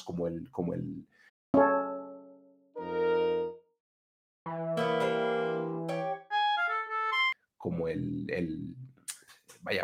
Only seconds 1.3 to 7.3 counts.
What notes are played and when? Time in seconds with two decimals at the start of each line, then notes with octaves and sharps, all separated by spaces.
1.54 C#4 A4
2.77 F2 D#4 A#4
4.46 E3
4.77 F#3 A#3 B3 E4
5.00 G3 D4 C5
5.89 G4 C#5 G5
6.31 G#5
6.57 F5
6.69 A4
6.89 A4
7.12 C6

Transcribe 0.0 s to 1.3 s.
como el, como el,